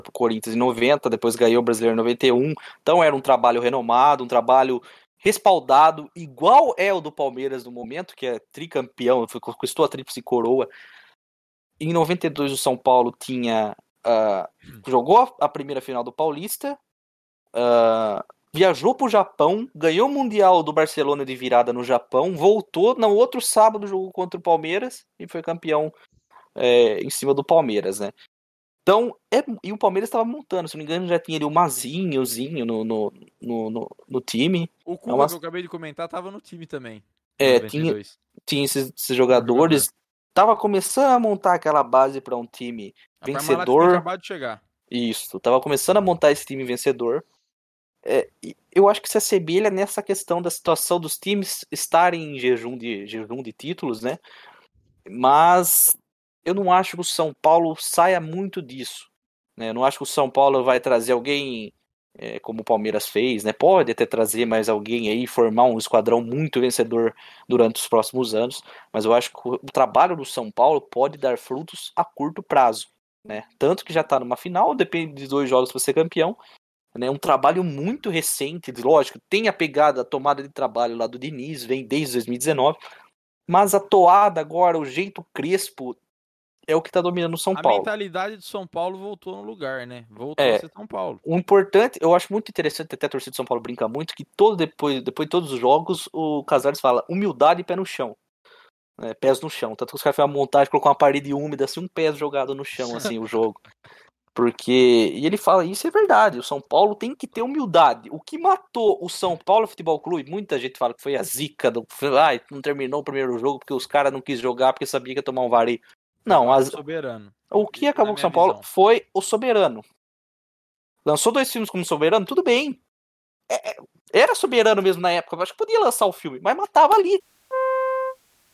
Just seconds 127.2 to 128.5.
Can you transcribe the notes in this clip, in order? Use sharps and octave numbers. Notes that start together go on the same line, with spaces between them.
C5